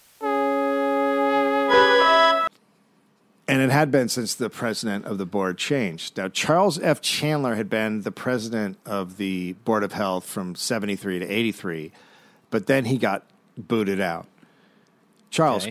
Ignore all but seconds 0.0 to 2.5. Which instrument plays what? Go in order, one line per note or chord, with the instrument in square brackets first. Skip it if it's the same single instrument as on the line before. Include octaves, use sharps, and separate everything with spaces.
[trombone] C#4 [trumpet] G#4
[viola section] G4 B4 [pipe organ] B5 G#6
[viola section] E5